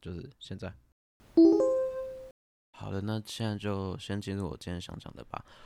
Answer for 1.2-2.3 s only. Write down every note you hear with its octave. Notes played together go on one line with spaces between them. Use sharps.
E4
G4
G#4
C5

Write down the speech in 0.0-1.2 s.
就是现在。